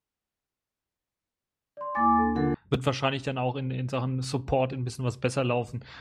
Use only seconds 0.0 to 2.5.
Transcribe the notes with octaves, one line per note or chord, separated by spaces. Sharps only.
D5 C6
D#2 A#3 E4 G#5 D6 A6
D4 A4
D3 F4 A#4 F#5